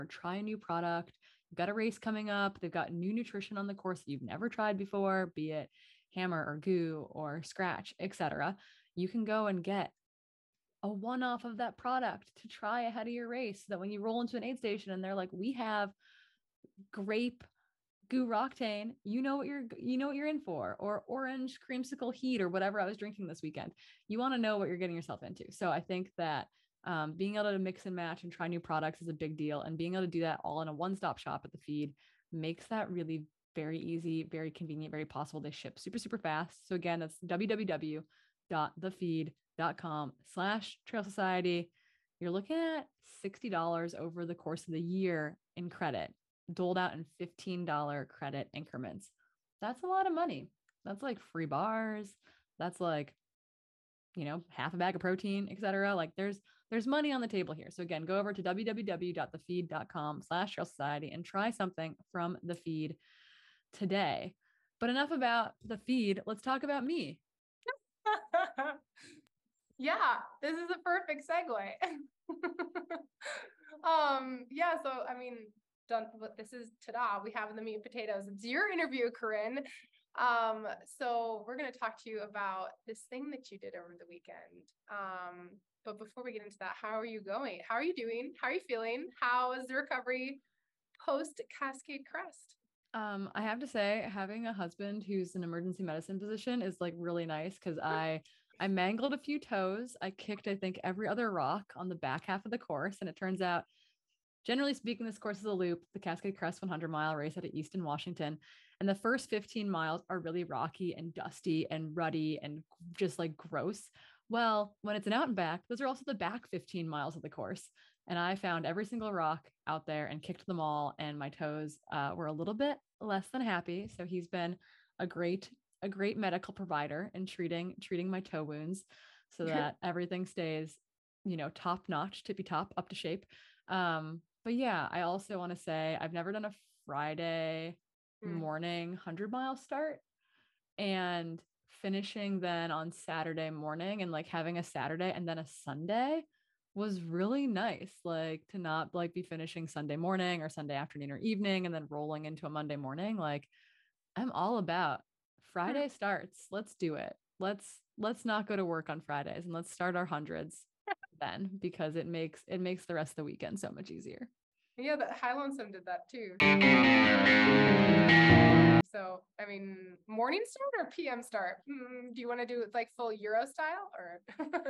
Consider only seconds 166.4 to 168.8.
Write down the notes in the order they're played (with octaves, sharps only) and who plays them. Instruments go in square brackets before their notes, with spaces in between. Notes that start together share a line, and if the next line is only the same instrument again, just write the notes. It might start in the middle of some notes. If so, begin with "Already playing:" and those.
[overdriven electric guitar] D3 [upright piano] G3
[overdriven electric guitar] C#3 [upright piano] C4
[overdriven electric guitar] B2
[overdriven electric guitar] A#2 [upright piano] C4
[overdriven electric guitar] A2
[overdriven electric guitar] G#2 [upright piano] C4
[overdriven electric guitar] G2
[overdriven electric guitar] G#2 [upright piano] C4
[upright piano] C#3
G3
E3
[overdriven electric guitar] A#2 [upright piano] E3
[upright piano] A#1
E3